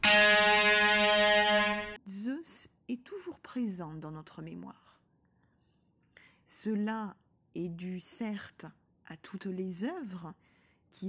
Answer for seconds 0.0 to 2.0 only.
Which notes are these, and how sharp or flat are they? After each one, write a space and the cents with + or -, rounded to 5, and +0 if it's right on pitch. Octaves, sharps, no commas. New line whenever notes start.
G#3 +10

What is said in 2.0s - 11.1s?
Zeus est toujours présent dans notre mémoire. Cela est dû certes à toutes les œuvres qui